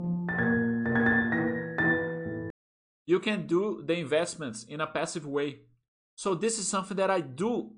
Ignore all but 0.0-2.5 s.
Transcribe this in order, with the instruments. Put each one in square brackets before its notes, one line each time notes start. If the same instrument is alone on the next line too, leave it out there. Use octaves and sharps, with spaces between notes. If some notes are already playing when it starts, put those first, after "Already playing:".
Already playing: [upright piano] F3
A6
A#2 G#6
A#2 A6
G#6
A6
E3 A#6
E3 A6
A2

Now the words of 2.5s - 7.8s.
you can do the investments in a passive way so this is something that i do